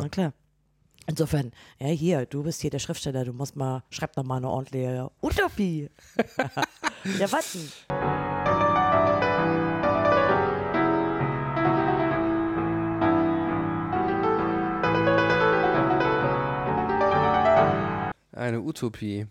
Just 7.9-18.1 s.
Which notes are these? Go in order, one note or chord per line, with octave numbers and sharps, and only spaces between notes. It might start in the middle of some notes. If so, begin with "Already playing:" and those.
Already playing: F#1 F#2 D3 F#3 B3 B4 C#5
F#1 F#2 D3 F#3 B3
A1 G2 F#3 D5
D5
F#5
A1 G2 F#3 E5
D5
B4
A1 G2 E3 B3
A1 G2 E3 B3 D5
E5
D5
B4
C#5
F#2 C#3 F#3 B3 G4
F#2 C#3 F#3 B3 E4
C#2 B2 F#3
E4
C#2 B2 F#3 F#4
G4
F#4
E4
A1 A2 E3 E4
A1 A2 E3
A1 G2 E3 B3 E4
A1 G2 E3 B3
A1 A2 G3 B3 F#4
G4
A4
A1 A2 G3 B3
A1 A2 E3 B4
B4
C#5
B4
A1 A2 E3 B4
A4
G4
F#4
C#2 B2 F#3 C#4 E4
F#4
B4
A4
C#2 B2 F#3 C#4
F#2 D3 F#3 A3
F#4
G4
D5
F#2 D3 F#3 A3 G5
F#5
F#5
E5
A1 G2 D3 G3 F#5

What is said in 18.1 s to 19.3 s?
Eine Utopie.